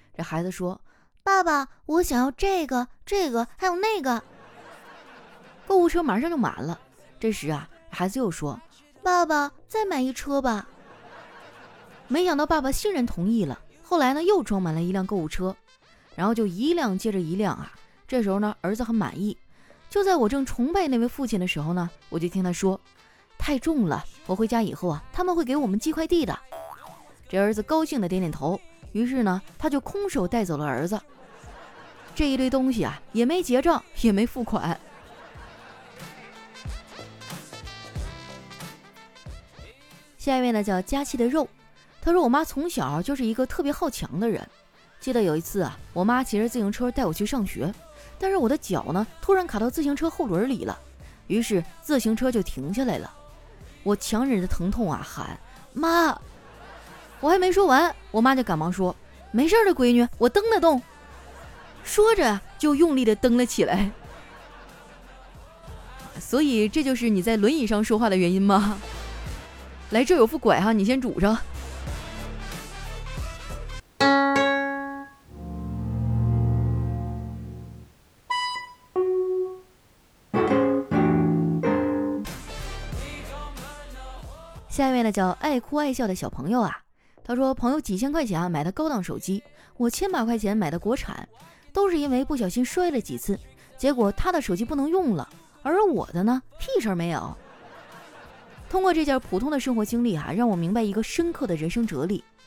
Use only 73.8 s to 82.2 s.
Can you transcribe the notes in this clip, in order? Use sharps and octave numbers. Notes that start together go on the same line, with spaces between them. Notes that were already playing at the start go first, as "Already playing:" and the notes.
C#4
C#5
D2 A#2 F3
B5
F#4
G#3 E4 F#4 A4 D#5 F#5
C#4 G#4 C5 F#5 C6
E3 A3 D4 F#4 G4
G#3 D4 A#4 C5